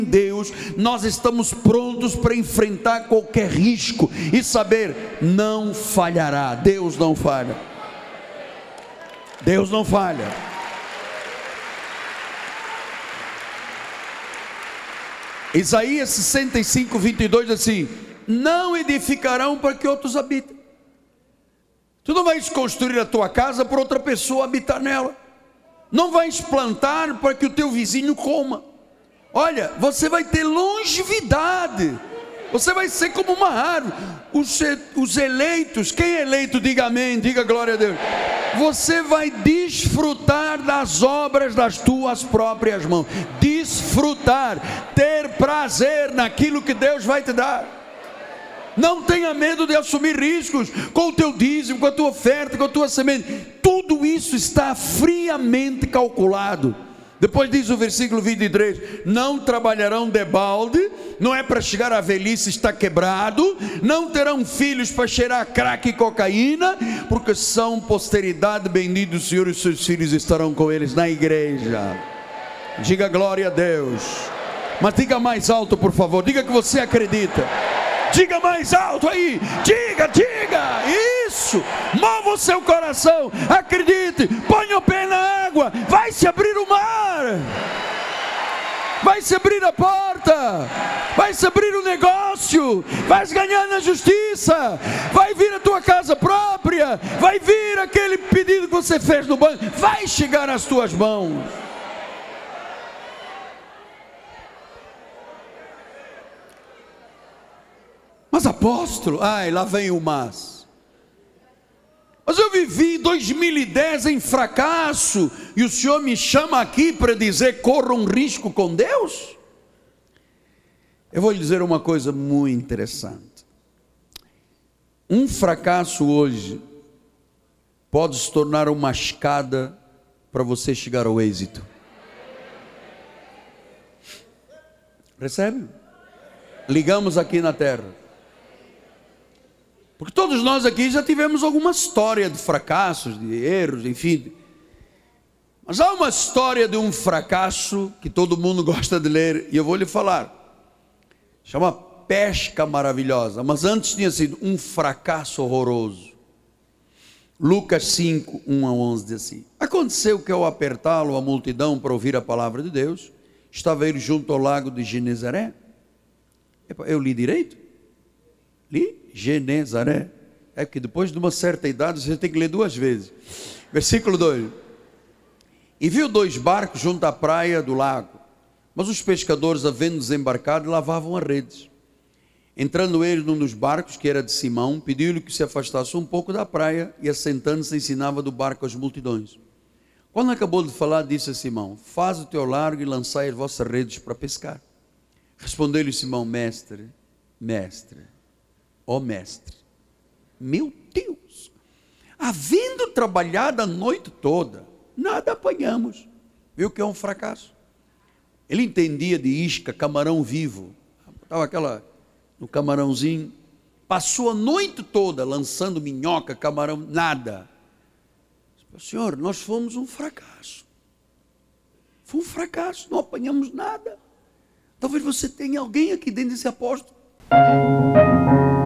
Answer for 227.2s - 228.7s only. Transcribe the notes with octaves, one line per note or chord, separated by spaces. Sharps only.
C#3 F5
C#3
C#3
C#3
F2 D#5
F2
C#3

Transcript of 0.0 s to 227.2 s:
Deus, nós estamos prontos para enfrentar qualquer risco e saber, não falhará. Deus não falha. Deus não falha. Isaías 65, 22 assim: Não edificarão para que outros habitem. Tu não vais construir a tua casa para outra pessoa habitar nela. Não vais plantar para que o teu vizinho coma. Olha, você vai ter longevidade você vai ser como uma árvore. Os, os eleitos, quem é eleito, diga amém, diga glória a Deus. Você vai desfrutar das obras das tuas próprias mãos. Desfrutar, ter prazer naquilo que Deus vai te dar. Não tenha medo de assumir riscos com o teu dízimo, com a tua oferta, com a tua semente. Tudo isso está friamente calculado. Depois diz o versículo 23: Não trabalharão de balde, não é para chegar à velhice está quebrado, não terão filhos para cheirar crack e cocaína, porque são posteridade, bendito do Senhor, e seus filhos estarão com eles na igreja. Diga glória a Deus, mas diga mais alto, por favor, diga que você acredita. Diga mais alto aí, diga, diga, isso, mova o seu coração, acredite, ponha o pé na água, vai se abrir o mar, vai se abrir a porta, vai se abrir o negócio, vai ganhar na justiça, vai vir a tua casa própria, vai vir aquele pedido que você fez no banco, vai chegar às tuas mãos. Mas apóstolo, ai, lá vem o mas. Mas eu vivi 2010 em fracasso e o Senhor me chama aqui para dizer corra um risco com Deus? Eu vou lhe dizer uma coisa muito interessante. Um fracasso hoje pode se tornar uma escada para você chegar ao êxito. Recebe? Ligamos aqui na terra. Porque todos nós aqui já tivemos alguma história de fracassos, de erros, enfim. Mas há uma história de um fracasso que todo mundo gosta de ler, e eu vou lhe falar. Chama Pesca Maravilhosa, mas antes tinha sido um fracasso horroroso. Lucas 5, 1 a 11 diz assim: Aconteceu que ao apertá-lo a multidão para ouvir a palavra de Deus, estava ele junto ao lago de Genezaré. Eu li direito? Genezaré. É que depois de uma certa idade você tem que ler duas vezes. Versículo 2: E viu dois barcos junto à praia do lago, mas os pescadores, havendo desembarcado, lavavam as redes. Entrando ele num dos barcos, que era de Simão, pediu-lhe que se afastasse um pouco da praia e, assentando-se, ensinava do barco às multidões. Quando acabou de falar, disse a Simão: Faz o teu largo e lançai as vossas redes para pescar. Respondeu-lhe Simão: Mestre, mestre, ó mestre, meu Deus, havendo trabalhado a noite toda, nada apanhamos. Viu que é um fracasso? Ele entendia de isca, camarão vivo. Estava aquela no camarãozinho. Passou a noite toda lançando minhoca, camarão, nada. Senhor, nós fomos um fracasso. Foi um fracasso, não apanhamos nada. Talvez você tenha alguém aqui dentro desse apóstolo.